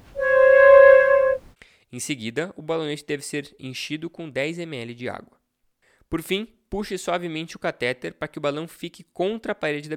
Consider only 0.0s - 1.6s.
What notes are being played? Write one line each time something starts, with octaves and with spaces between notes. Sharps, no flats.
C5 C#5